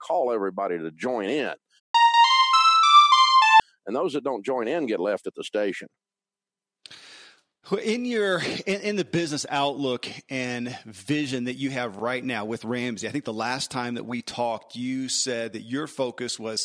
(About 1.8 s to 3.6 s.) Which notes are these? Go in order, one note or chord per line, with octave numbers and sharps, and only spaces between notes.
A#5
A#5
C6
E6
D6
C6
A5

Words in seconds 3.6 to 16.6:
And those that don't join in get left at the station. In your in, in, the business outlook and vision that you have right now with Ramsey, I think the last time that we talked, you said that your focus was